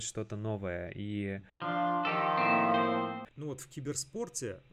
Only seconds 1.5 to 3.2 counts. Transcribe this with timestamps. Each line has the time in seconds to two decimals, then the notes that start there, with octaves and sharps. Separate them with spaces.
1.62 F3 D4 F4
2.05 D#3 F3 D#4 G4 A4
2.37 A2 A#3 C4 E5
2.74 C4 C5